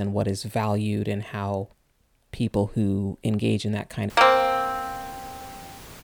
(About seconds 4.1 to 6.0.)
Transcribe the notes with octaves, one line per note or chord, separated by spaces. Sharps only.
A#3 C4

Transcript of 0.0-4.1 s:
and what is valued and how people who engage in that kind